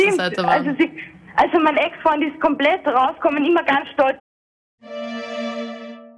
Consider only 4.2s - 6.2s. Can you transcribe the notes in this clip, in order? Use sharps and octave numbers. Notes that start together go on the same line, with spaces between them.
A#3 D5 E5